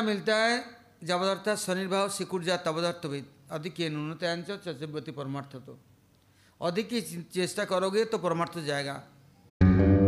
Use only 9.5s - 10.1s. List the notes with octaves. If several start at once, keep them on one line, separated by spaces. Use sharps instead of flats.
F#2
G2